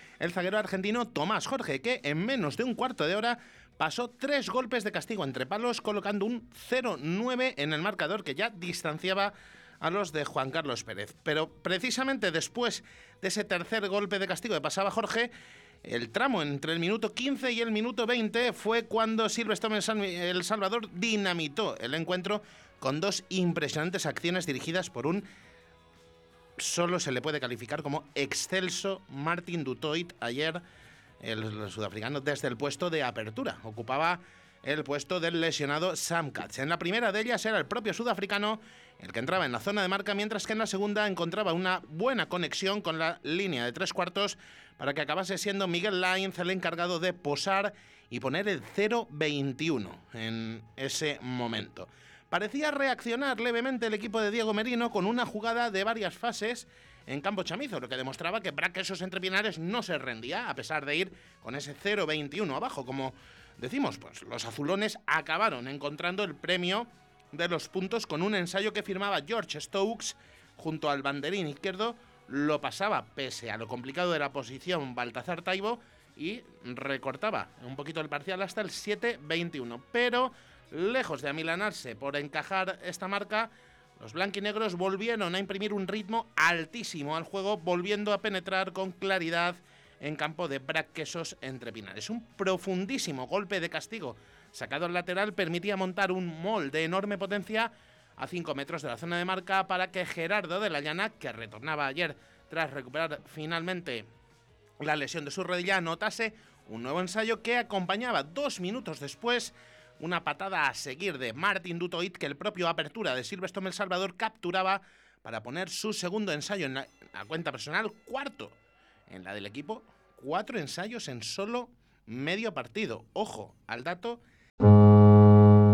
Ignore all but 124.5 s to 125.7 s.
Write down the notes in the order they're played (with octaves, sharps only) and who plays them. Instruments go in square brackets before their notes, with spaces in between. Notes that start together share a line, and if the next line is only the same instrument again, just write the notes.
[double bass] G#2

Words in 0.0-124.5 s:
el zaguero argentino Tomás Jorge, que en menos de un cuarto de hora pasó tres golpes de castigo entre palos, colocando un 0-9 en el marcador que ya distanciaba a los de Juan Carlos Pérez. Pero precisamente después de ese tercer golpe de castigo que pasaba Jorge, el tramo entre el minuto 15 y el minuto 20 fue cuando Silverstone El Salvador dinamitó el encuentro con dos impresionantes acciones dirigidas por un solo se le puede calificar como excelso Martin Dutoit ayer el, sudafricano desde el puesto de apertura ocupaba el puesto del lesionado Sam Katz. En la primera de ellas era el propio sudafricano el que entraba en la zona de marca, mientras que en la segunda encontraba una buena conexión con la línea de tres cuartos para que acabase siendo Miguel Lainz el encargado de posar y poner el 0-21 en ese momento. Parecía reaccionar levemente el equipo de Diego Merino con una jugada de varias fases en campo chamizo, lo que demostraba que esos entrepinares no se rendía, a pesar de ir con ese 0-21 abajo, como decimos, pues los azulones acabaron encontrando el premio de los puntos con un ensayo que firmaba George Stokes junto al banderín izquierdo, lo pasaba pese a lo complicado de la posición Baltazar Taibo y recortaba un poquito el parcial hasta el 7-21. Pero lejos de amilanarse por encajar esta marca, los blanquinegros volvieron a imprimir un ritmo altísimo al juego, volviendo a penetrar con claridad en campo de Braquesos entre Pinares. Un profundísimo golpe de castigo sacado al lateral permitía montar un mol de enorme potencia a 5 metros de la zona de marca para que Gerardo de la Llana, que retornaba ayer tras recuperar finalmente la lesión de su rodilla, anotase un nuevo ensayo que acompañaba dos minutos después una patada a seguir de Martin Dutoit que el propio Apertura de Silverstone El Salvador capturaba para poner su segundo ensayo en la cuenta personal, cuarto en la del equipo, cuatro ensayos en solo medio partido. Ojo al dato.